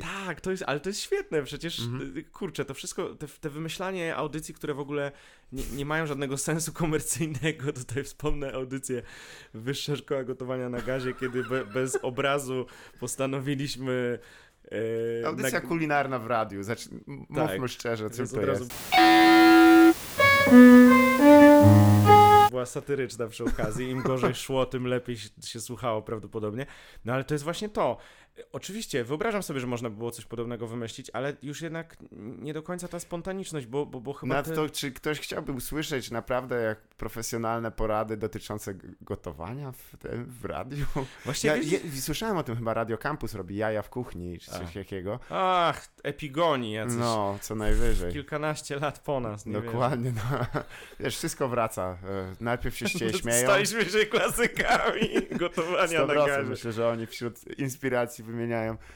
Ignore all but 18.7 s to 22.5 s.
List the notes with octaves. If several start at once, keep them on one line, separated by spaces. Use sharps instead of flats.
E4 F#5
C#5
B3
C5
D4
G#2
G#4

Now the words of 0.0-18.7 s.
Tak, to jest, ale to jest świetne. Przecież mhm. Y, kurczę, to wszystko, te, te, wymyślanie audycji, które w ogóle nie, nie, mają żadnego sensu komercyjnego. Tutaj wspomnę audycję Wyższa Szkoła Gotowania na Gazie, kiedy be, bez obrazu postanowiliśmy Audycja na... kulinarna w radiu, znaczy, mówmy tak, szczerze, co to od razu jest.